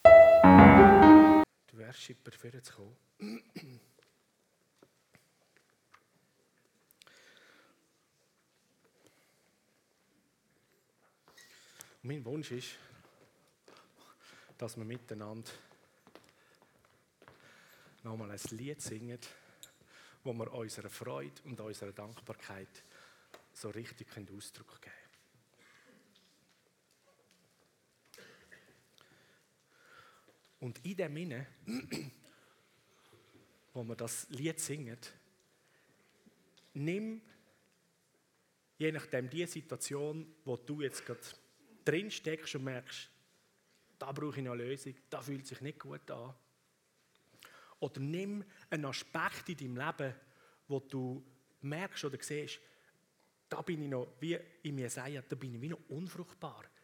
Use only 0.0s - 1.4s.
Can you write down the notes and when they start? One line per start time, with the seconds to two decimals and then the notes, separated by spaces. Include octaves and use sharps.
0.05 E5
0.44 F#2
0.58 C#2
0.78 G4
1.02 D#4